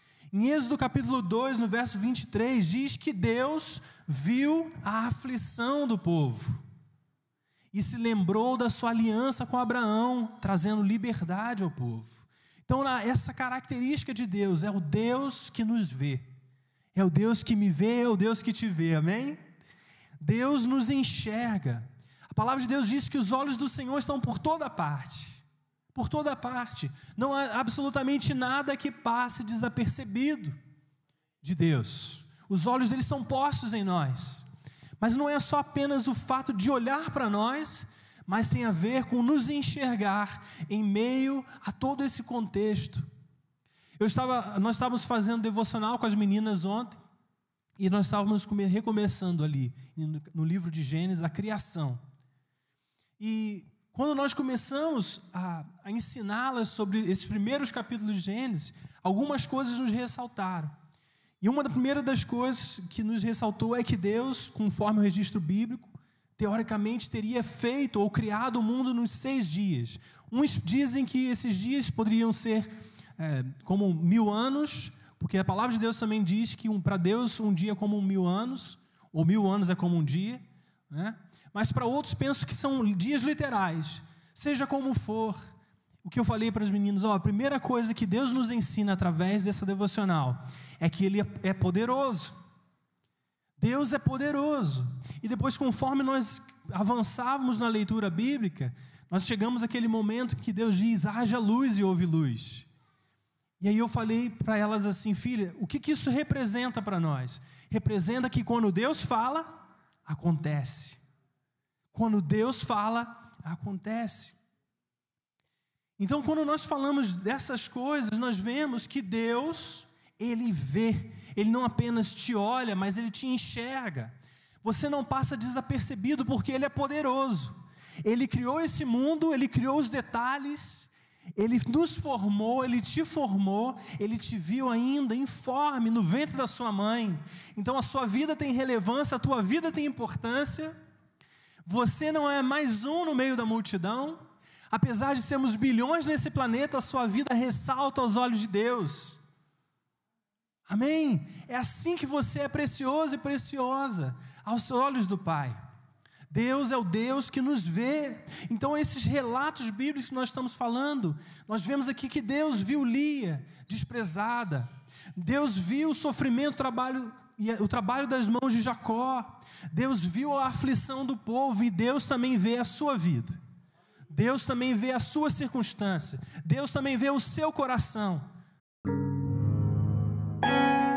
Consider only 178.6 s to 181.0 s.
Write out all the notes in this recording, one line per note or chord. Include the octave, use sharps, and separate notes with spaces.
G2 C#3 A#4
D#2 G#2
B3 C#4 G#5 A5